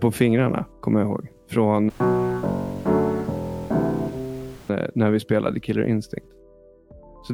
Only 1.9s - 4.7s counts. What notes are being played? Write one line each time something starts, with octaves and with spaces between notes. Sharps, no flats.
B2 F#3
F#1
F#2 D3 F#3 A3
E1
D2 C3 E3
C3